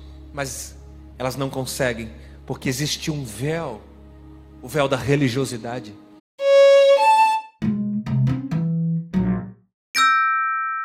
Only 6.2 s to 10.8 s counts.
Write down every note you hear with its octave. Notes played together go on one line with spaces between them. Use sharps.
C#5
A5
B2 G#3
C3 G#3
C4 C#4
E3
A#1 F#3
E6 G6 A#6 D7